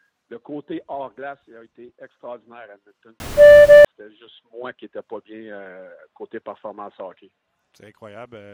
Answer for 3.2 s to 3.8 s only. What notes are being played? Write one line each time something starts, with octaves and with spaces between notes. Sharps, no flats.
D5
D5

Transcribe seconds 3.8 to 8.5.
C'était juste moi qui n'étais pas bien euh, côté performance hockey. C'est incroyable